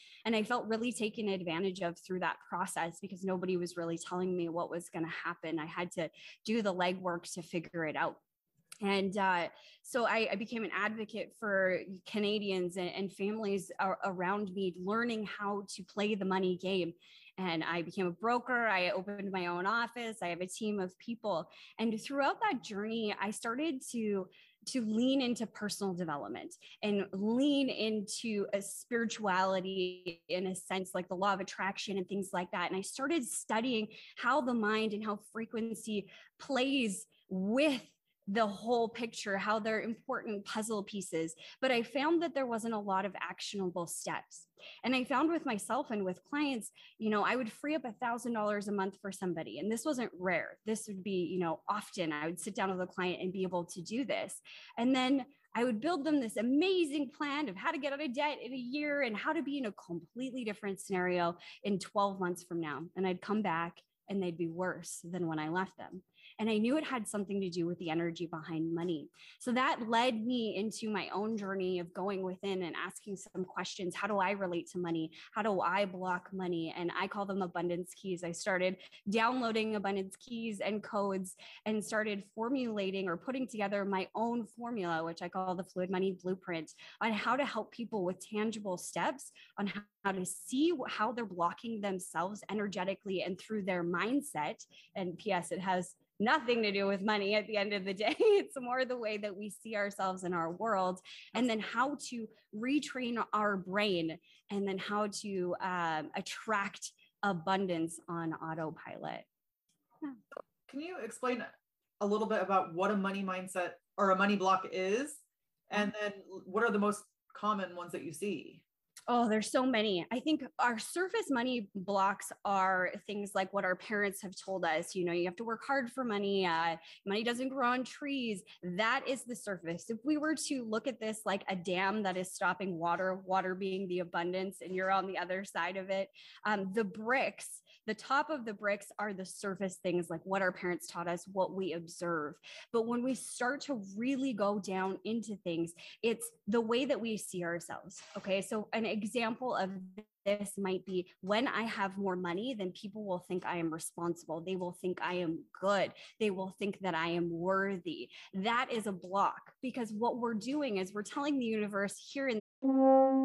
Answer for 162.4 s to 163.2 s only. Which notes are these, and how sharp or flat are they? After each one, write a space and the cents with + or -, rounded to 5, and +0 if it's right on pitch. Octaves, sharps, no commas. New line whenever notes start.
C4 +30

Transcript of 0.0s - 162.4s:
And I felt really taken advantage of through that process because nobody was really telling me what was going to happen. I had to do the legwork to figure it out. And uh, so I, I, became an advocate for Canadians and, and families around me learning how to play the money game. And I became a broker. I opened my own office. I have a team of people. And throughout that journey, I started to to lean into personal development and lean into a spirituality in a sense like the law of attraction and things like that and i started studying how the mind and how frequency plays with the whole picture, how they're important puzzle pieces. But I found that there wasn't a lot of actionable steps. And I found with myself and with clients, you know, I would free up a thousand dollars a month for somebody. And this wasn't rare. This would be, you know, often I would sit down with a client and be able to do this. And then I would build them this amazing plan of how to get out of debt in a year and how to be in a completely different scenario in 12 months from now. And I'd come back and they'd be worse than when I left them. And I knew it had something to do with the energy behind money. So that led me into my own journey of going within and asking some questions. How do I relate to money? How do I block money? And I call them abundance keys. I started downloading abundance keys and codes and started formulating or putting together my own formula, which I call the fluid money blueprint on how to help people with tangible steps on how how to see how they're blocking themselves energetically and through their mindset. And P.S., it has nothing to do with money at the end of the day. It's more the way that we see ourselves in our world, and then how to retrain our brain, and then how to um, attract abundance on autopilot. Yeah. Can you explain a little bit about what a money mindset or a money block is? And mm-hmm. then what are the most common ones that you see? Oh, there's so many. I think our surface money blocks are things like what our parents have told us. You know, you have to work hard for money. Uh, money doesn't grow on trees. That is the surface. If we were to look at this like a dam that is stopping water, water being the abundance, and you're on the other side of it, um, the bricks, the top of the bricks are the surface things like what our parents taught us, what we observe. But when we start to really go down into things, it's the way that we see ourselves. Okay. So, an example of this might be when I have more money, then people will think I am responsible. They will think I am good. They will think that I am worthy. That is a block because what we're doing is we're telling the universe here in